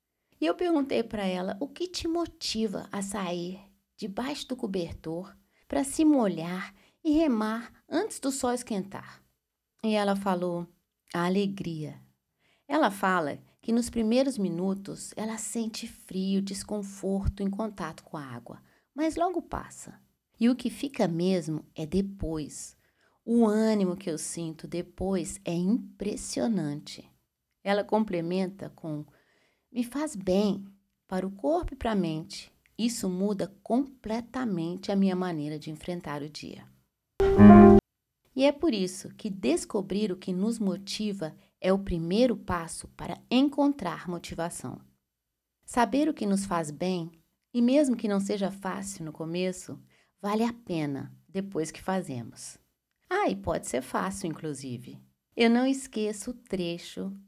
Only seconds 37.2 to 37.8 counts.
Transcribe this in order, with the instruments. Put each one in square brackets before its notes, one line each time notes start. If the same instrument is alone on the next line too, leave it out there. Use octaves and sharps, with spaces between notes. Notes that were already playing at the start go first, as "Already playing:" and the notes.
Already playing: [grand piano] G4
[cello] G#2 [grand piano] G4
[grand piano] F4
G4